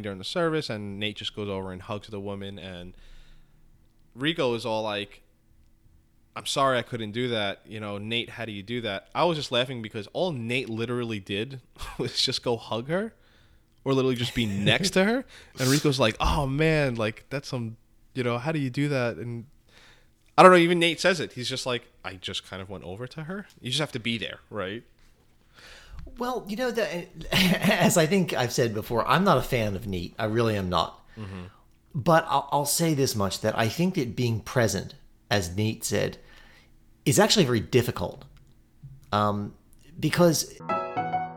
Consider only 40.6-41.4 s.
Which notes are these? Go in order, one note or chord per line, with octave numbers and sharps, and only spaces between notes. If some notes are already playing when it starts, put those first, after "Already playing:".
Already playing: E2
F#3 E5 G#5
E2 F#5
F#5